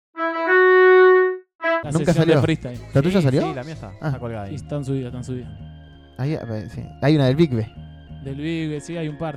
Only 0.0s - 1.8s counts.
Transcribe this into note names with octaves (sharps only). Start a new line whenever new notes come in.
E4
E4
F#4
E4